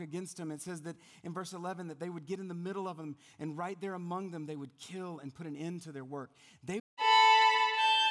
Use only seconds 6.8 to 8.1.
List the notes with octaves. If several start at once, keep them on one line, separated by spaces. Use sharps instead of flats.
A4 B5
A5 G6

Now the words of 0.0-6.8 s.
against them. It says that in verse 11 that they would get in the middle of them and right there among them, they would kill and put an end to their work. They